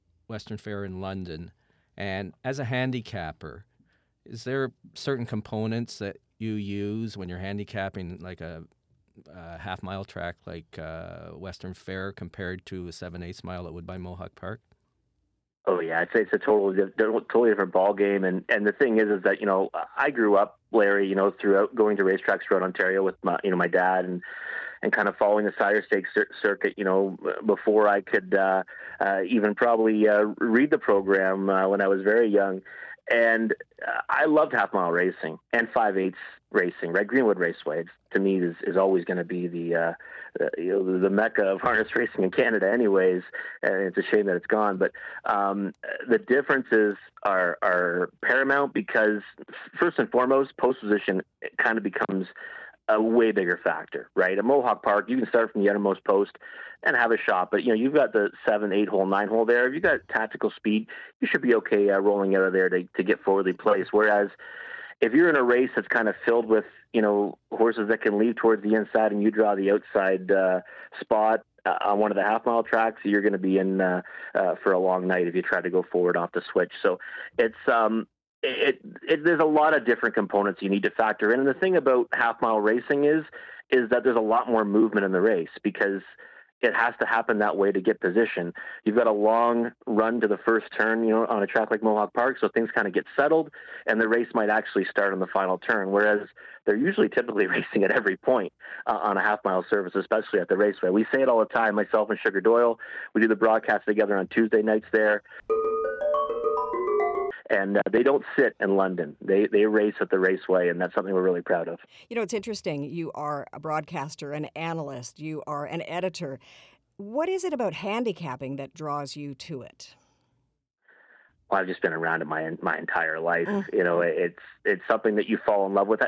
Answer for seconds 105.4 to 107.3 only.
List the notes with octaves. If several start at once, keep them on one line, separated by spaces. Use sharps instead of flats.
A4
A4
C5
D5
C#6
A#4
A4
B5
F#4
G#4
F5
G4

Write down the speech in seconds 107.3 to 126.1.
and uh, they don't sit in London. They they race at the raceway, and that's something we're really proud of. You know, it's interesting. You are a broadcaster, an analyst, you are an editor. What is it about handicapping that draws you to it? Well, I've just been around it my my entire life. Mm. You know, it's it's something that you fall in love with.